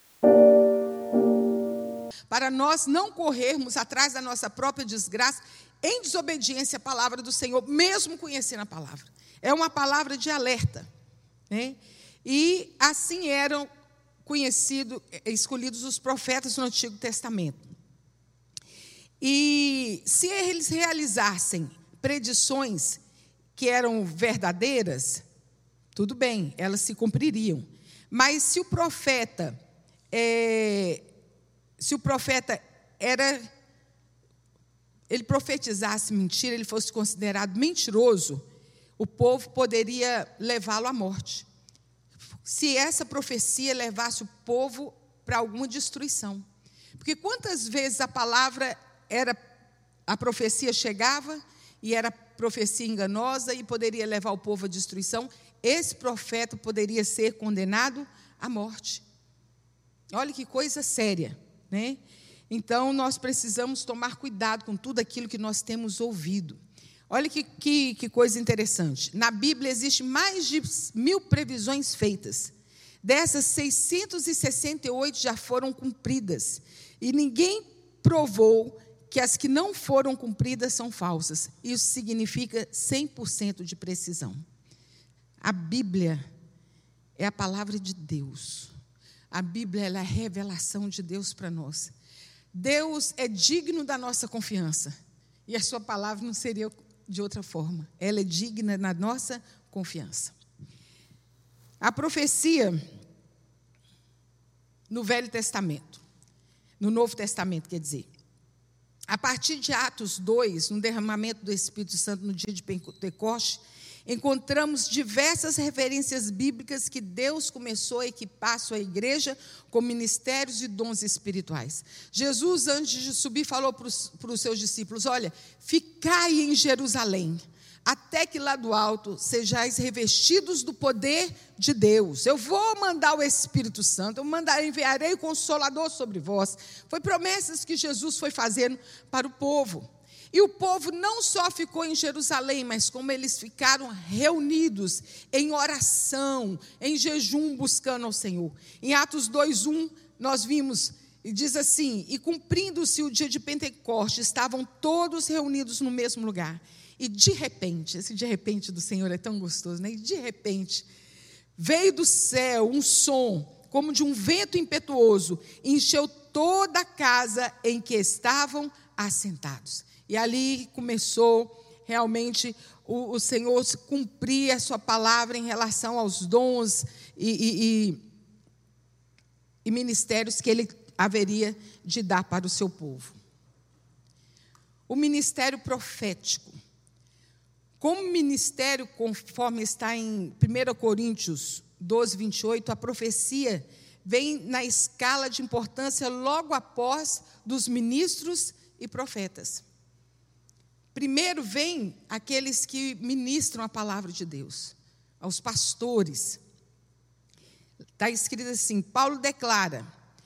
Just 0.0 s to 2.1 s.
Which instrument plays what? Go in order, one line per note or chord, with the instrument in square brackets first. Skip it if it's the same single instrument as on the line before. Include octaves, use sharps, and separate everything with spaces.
[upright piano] A#3 D4 G4 D5
A#3 D4 G4 D5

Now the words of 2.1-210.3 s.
para nós não corrermos atrás da nossa própria desgraça em desobediência à palavra do Senhor, mesmo conhecendo a palavra. É uma palavra de alerta. Né? E assim eram conhecidos, escolhidos os profetas no Antigo Testamento. E se eles realizassem predições que eram verdadeiras, tudo bem, elas se cumpririam. Mas se o profeta, é, se o profeta era, ele profetizasse mentira, ele fosse considerado mentiroso, o povo poderia levá-lo à morte. Se essa profecia levasse o povo para alguma destruição. Porque quantas vezes a palavra era, a profecia chegava e era profecia enganosa e poderia levar o povo à destruição, esse profeta poderia ser condenado à morte. Olha que coisa séria, né? Então nós precisamos tomar cuidado com tudo aquilo que nós temos ouvido. Olha que, que, que coisa interessante. Na Bíblia existe mais de mil previsões feitas. Dessas, 668 já foram cumpridas. E ninguém provou que as que não foram cumpridas são falsas. Isso significa 100% de precisão. A Bíblia é a palavra de Deus. A Bíblia é a revelação de Deus para nós. Deus é digno da nossa confiança. E a sua palavra não seria de outra forma. Ela é digna da nossa confiança. A profecia no Velho Testamento, no Novo Testamento, quer dizer, a partir de Atos 2, no derramamento do Espírito Santo no dia de Pentecoste, encontramos diversas referências bíblicas que Deus começou a equipar sua igreja com ministérios e dons espirituais. Jesus, antes de subir, falou para os, para os seus discípulos: Olha, ficai em Jerusalém até que lá do alto sejais revestidos do poder de Deus. Eu vou mandar o Espírito Santo, eu mandar, enviarei o Consolador sobre vós. Foi promessas que Jesus foi fazendo para o povo. E o povo não só ficou em Jerusalém, mas como eles ficaram reunidos em oração, em jejum, buscando ao Senhor. Em Atos 2:1 nós vimos e diz assim: "E cumprindo-se o dia de Pentecostes, estavam todos reunidos no mesmo lugar." E de repente, esse de repente do Senhor é tão gostoso, né? E de repente, veio do céu um som, como de um vento impetuoso, e encheu toda a casa em que estavam assentados. E ali começou realmente o, o Senhor cumprir a sua palavra em relação aos dons e, e, e, e ministérios que ele haveria de dar para o seu povo. O ministério profético como ministério, conforme está em 1 Coríntios 12, 28, a profecia vem na escala de importância logo após dos ministros e profetas. Primeiro vem aqueles que ministram a palavra de Deus, aos pastores. Está escrito assim: Paulo declara